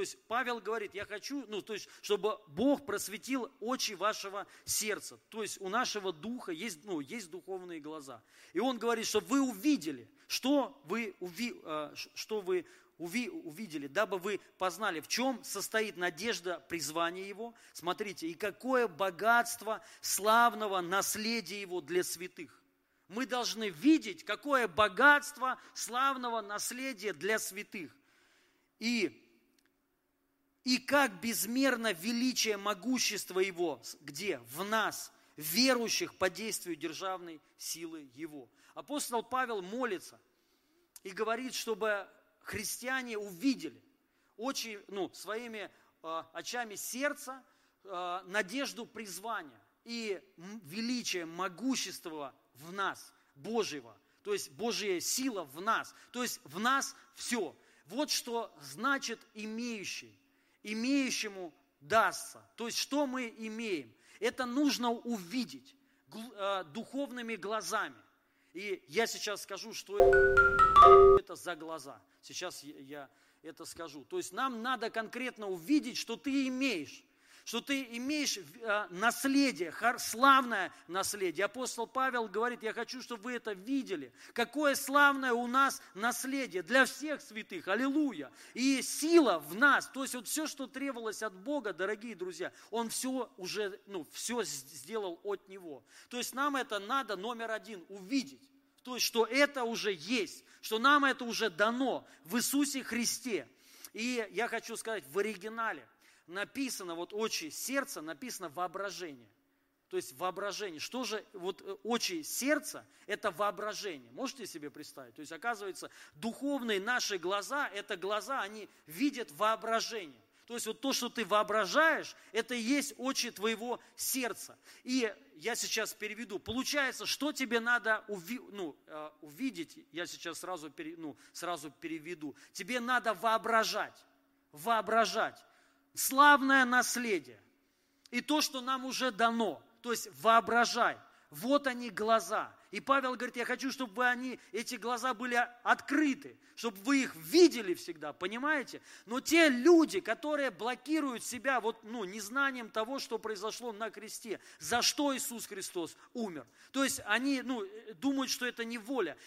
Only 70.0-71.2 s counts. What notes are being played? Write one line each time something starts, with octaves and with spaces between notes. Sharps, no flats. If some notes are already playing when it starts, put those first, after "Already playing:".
Already playing: G4 C5 F5
F#6
F6
E6
D6
G4 C5 F5 D#6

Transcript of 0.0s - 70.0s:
есть Павел говорит, я хочу, ну, то есть, чтобы Бог просветил очи вашего сердца. То есть у нашего духа есть, ну, есть духовные глаза. И он говорит, чтобы вы увидели, что вы, уви, э, что вы уви, увидели, дабы вы познали, в чем состоит надежда призвания Его. Смотрите, и какое богатство славного наследия Его для святых мы должны видеть, какое богатство славного наследия для святых. И, и как безмерно величие могущества Его, где? В нас, верующих по действию державной силы Его. Апостол Павел молится и говорит, чтобы христиане увидели очень, ну, своими э, очами сердца э, надежду призвания и величие, могущества в нас, Божьего. То есть Божья сила в нас. То есть в нас все. Вот что значит имеющий. Имеющему дастся. То есть что мы имеем? Это нужно увидеть э, духовными глазами. И я сейчас скажу, что